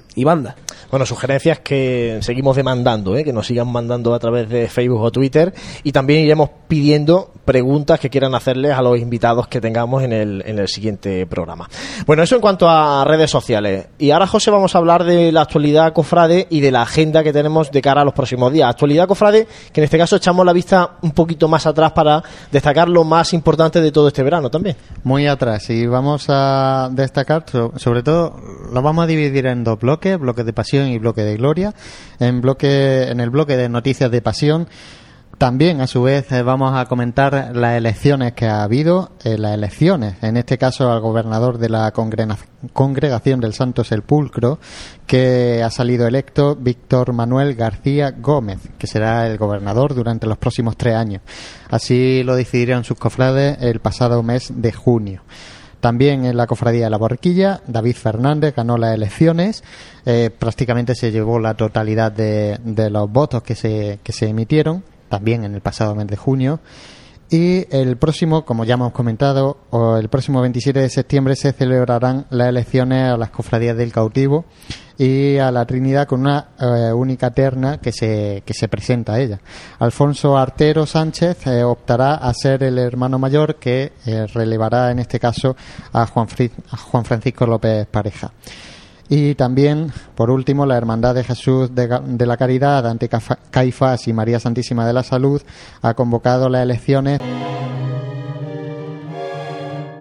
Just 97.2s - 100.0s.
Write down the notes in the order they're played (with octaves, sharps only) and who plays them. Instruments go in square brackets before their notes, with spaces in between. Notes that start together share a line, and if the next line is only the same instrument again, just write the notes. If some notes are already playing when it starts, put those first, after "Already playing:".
Already playing: [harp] C3 [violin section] B3 D#4 G#4 C5 F5
[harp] C#3
[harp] C3 [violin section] G#4 B4 D#5
[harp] D3
D3
[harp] D#3 [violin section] G4 A#4 D5
[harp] D3
E3
D#3
D#3
[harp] E3 [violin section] G4 A#4 C#5 F5 G#5
[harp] D3
D#3
D3
D3
D#3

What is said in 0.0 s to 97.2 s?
y bandas. Bueno, sugerencias que seguimos demandando, ¿eh? que nos sigan mandando a través de Facebook o Twitter y también iremos pidiendo preguntas que quieran hacerles a los invitados que tengamos en el, en el siguiente programa. Bueno, eso en cuanto a redes sociales. Y ahora, José, vamos a hablar de la actualidad cofrade y de la agenda que tenemos de cara a los próximos días. Actualidad cofrade, que en este caso echamos la vista un poquito más atrás para destacar lo más importante de todo este verano también. Muy atrás y vamos a destacar, so- sobre todo, lo vamos a dividir en dos bloques, bloque de pasión y bloque de gloria. En, bloque, en el bloque de noticias de pasión, también a su vez eh, vamos a comentar las elecciones que ha habido, eh, las elecciones, en este caso al gobernador de la congregación del Santo Sepulcro, que ha salido electo Víctor Manuel García Gómez, que será el gobernador durante los próximos tres años. Así lo decidieron sus cofrades el pasado mes de junio. También en la cofradía de la Borquilla, David Fernández ganó las elecciones, eh, prácticamente se llevó la totalidad de, de los votos que se, que se emitieron, también en el pasado mes de junio. Y el próximo, como ya hemos comentado, el próximo 27 de septiembre se celebrarán las elecciones a las cofradías del cautivo y a la Trinidad con una eh, única terna que se, que se presenta a ella. Alfonso Artero Sánchez eh, optará a ser el hermano mayor que eh, relevará en este caso a Juan, Fri- a Juan Francisco López Pareja. Y también, por último, la Hermandad de Jesús de, la Caridad ante Caifás y María Santísima de la Salud ha convocado las elecciones